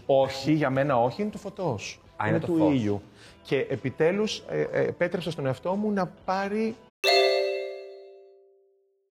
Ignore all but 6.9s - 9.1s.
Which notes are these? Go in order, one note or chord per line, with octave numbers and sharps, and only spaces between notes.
G4 C5 D5 E5 F5